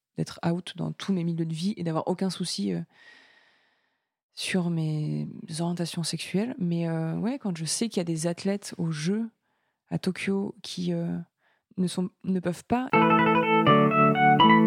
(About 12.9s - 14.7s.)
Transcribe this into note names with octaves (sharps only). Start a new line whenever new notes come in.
E3 A3 A4
B4
A4
B4
A4
B4
A4
D3 F#3 A3 D5
E5
F#5
E3 A3 B5
B5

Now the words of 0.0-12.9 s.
d'être out dans tous mes milieux de vie et d'avoir aucun souci euh, sur mes orientations sexuelles mais euh, ouais quand je sais qu'il y a des athlètes au jeu à Tokyo qui euh, ne sont ne peuvent pas